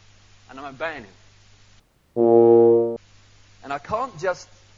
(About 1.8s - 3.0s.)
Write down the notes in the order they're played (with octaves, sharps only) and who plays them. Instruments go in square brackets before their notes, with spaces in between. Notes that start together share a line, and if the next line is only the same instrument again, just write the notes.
[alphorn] A#2